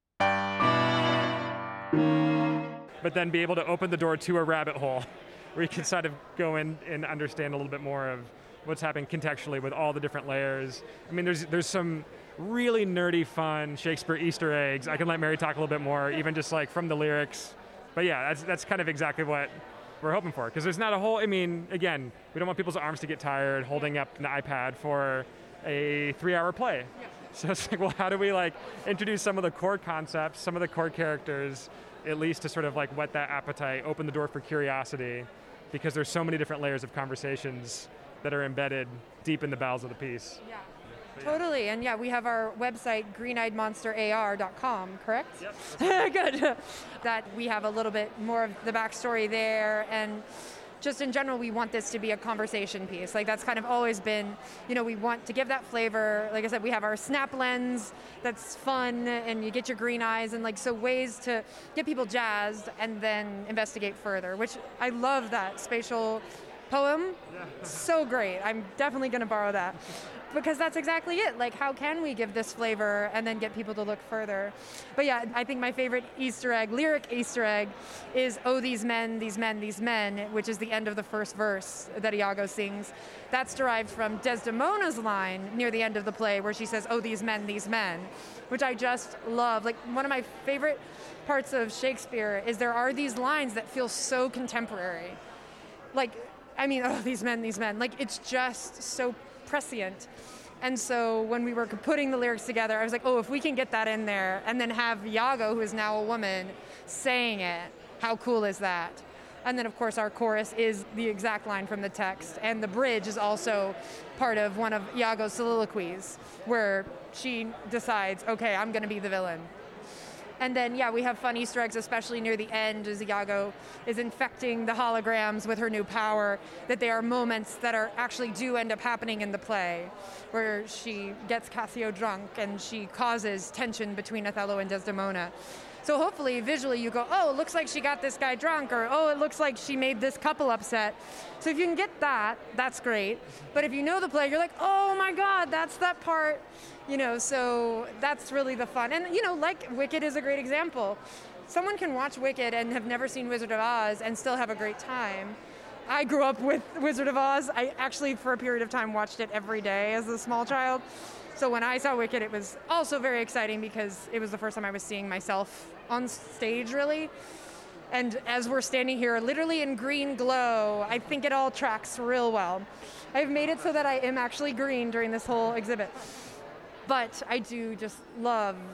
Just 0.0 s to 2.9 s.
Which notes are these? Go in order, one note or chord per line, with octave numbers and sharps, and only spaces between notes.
G2 D5 G5
B2 D4 E4 D6
D#3 A#3 C#4